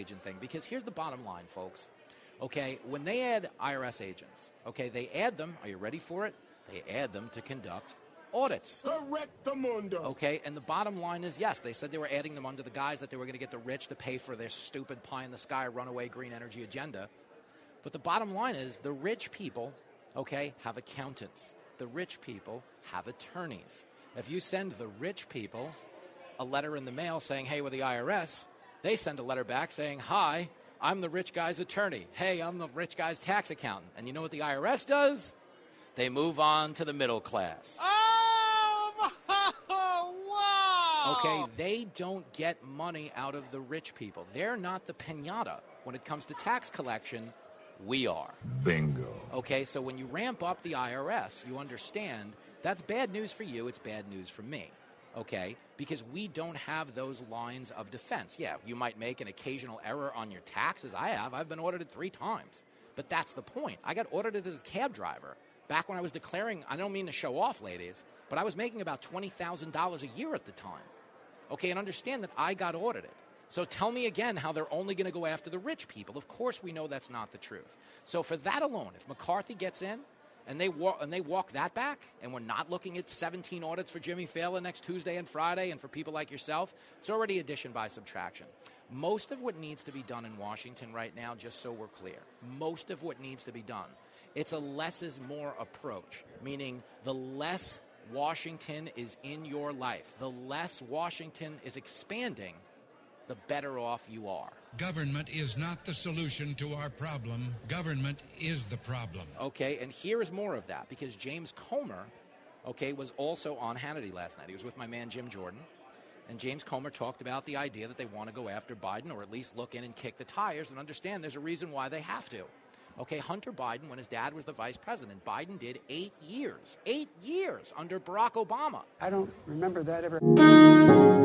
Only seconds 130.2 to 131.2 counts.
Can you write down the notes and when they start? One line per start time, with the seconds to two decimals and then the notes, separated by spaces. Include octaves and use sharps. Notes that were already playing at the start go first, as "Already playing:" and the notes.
Already playing: D#3 F#3 A#3 F4 G#4
130.37 D#4
130.88 A#2 F#3 C#4 G#4